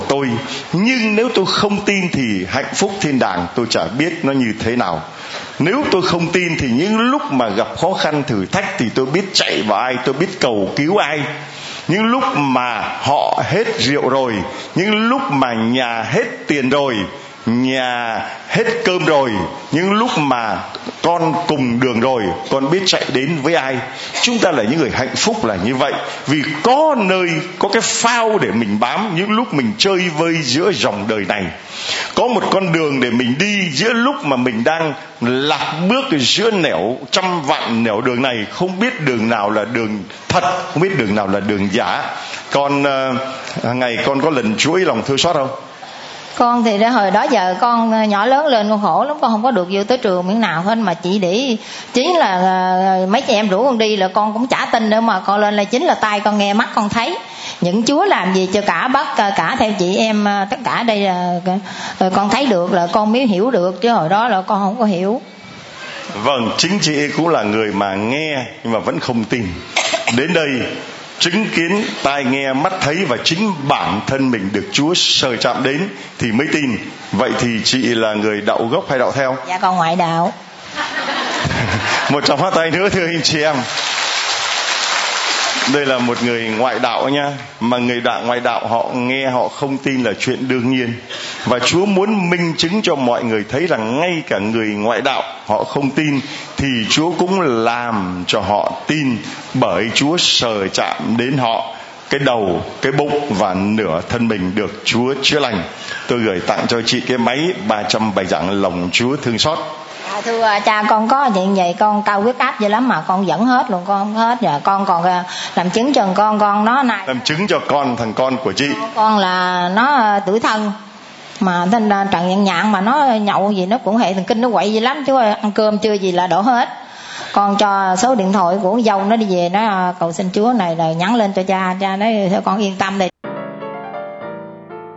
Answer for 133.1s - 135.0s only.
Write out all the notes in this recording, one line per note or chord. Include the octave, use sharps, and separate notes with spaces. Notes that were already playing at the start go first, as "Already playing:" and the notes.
C#2 C#3 E3 G3 A#4 D5
C#5 E5
A4 C#5
F5
G5
D5 F5
A2 E3 G3 A#4 D5
F4 A4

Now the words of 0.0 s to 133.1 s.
tôi. Nhưng nếu tôi không tin thì hạnh phúc thiên đàng tôi chả biết nó như thế nào. Nếu tôi không tin thì những lúc mà gặp khó khăn thử thách thì tôi biết chạy vào ai, tôi biết cầu cứu ai. Những lúc mà họ hết rượu rồi, những lúc mà nhà hết tiền rồi nhà hết cơm rồi những lúc mà con cùng đường rồi con biết chạy đến với ai? Chúng ta là những người hạnh phúc là như vậy. Vì có nơi có cái phao để mình bám những lúc mình chơi vơi giữa dòng đời này. Có một con đường để mình đi giữa lúc mà mình đang lạc bước giữa nẻo trăm vạn nẻo đường này. Không biết đường nào là đường thật không biết đường nào là đường giả. Con uh, ngày con có lần chuỗi lòng thương xót không? Con thì hồi đó giờ con ờ, nhỏ lớn lên con khổ lắm, con không có được vô tới trường miếng nào hết mà chỉ để chính là ờ, mấy chị em rủ con đi là con cũng chả tin nữa mà con lên là chính là tay con nghe mắt con thấy. Những chúa làm gì cho cả bác ờ, cả theo chị em tất cả đây là con thấy được là con mới hiểu được, chứ hồi đó là con không có hiểu. Vâng chính chị cũng là người mà nghe nhưng mà vẫn không tin. Đến đây chứng kiến tai nghe mắt thấy và chính bản thân mình được Chúa sờ chạm đến thì mới tin. Vậy thì chị là người đạo gốc hay đạo theo? Dạ con ngoại đạo. Một trong phát tay nữa thưa anh chị em đây là một người ngoại đạo nha, mà người đạo ngoại đạo họ nghe, họ không tin là chuyện đương nhiên. Và chúa muốn minh chứng cho mọi người thấy rằng ngay cả người ngoại đạo họ không tin, thì chúa cũng làm cho họ tin bởi chúa sờ chạm đến họ. Cái đầu, cái bụng và nửa thân mình được chúa chữa lành. Tôi gửi tặng cho chị cái máy 300 bài giảng lòng chúa thương xót à, thưa à, cha con có chuyện vậy con cao huyết áp vậy lắm mà con vẫn hết luôn con không hết. Giờ con còn à, làm chứng cho con con nó này. Làm chứng cho con thằng con của chị. Con là nó à, tuổi thân. Mà tên trần nhân nhạn mà nó nhậu gì nó cũng hệ thần kinh nó quậy gì lắm chứ ăn cơm chưa gì là đổ hết. Con cho số điện thoại của dâu nó đi về nó cầu xin chúa này là nhắn lên cho cha. Cha nói con yên tâm đây